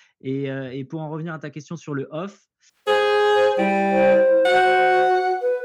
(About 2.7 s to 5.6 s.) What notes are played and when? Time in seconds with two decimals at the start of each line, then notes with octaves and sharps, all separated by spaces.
2.87 G#4 C5
3.58 G3 E4
3.90 C5
4.45 F#4 F#5
5.42 B4